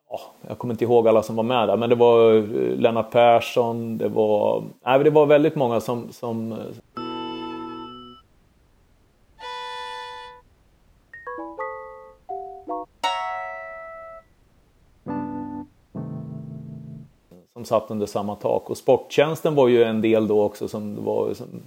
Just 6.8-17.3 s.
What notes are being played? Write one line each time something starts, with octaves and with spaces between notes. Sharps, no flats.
B2 E4 A4 A5 E6
B4 A5
A#6
B4 B5 C#6 G#6
E4 D5 G#5 B5
A4 C5 A5 C#6 D#6 B6
G4 F5 F#5
D#4 F#4 B4 F5 A#5 C#6
C#5 E5 F#5 A#5
C#2 G2 B3 D4 A5
G2 C3 D#3 A3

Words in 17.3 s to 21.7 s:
som satt under samma tak. Och Sporttjänsten var ju en del då också som, var, som